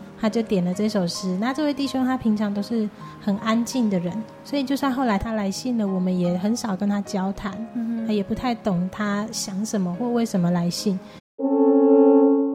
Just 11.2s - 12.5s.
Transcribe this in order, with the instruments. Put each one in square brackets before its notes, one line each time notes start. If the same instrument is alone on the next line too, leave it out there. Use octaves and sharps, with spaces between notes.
[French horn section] C4 C#4 A4